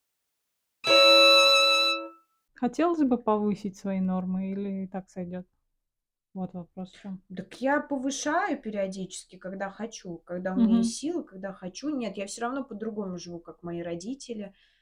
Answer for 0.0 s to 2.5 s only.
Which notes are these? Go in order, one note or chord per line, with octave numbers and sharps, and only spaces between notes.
E4 A#4 C#5 E6